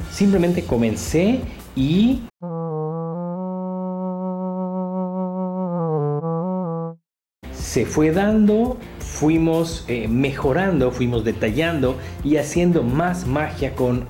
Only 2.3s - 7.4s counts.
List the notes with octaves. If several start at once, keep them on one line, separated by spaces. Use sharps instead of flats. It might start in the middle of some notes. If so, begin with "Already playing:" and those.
F3
E3
D#3
E3
F3
F#3
F3
E3
D#3
D3
E3
F#3
E3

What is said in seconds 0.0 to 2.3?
simplemente comencé y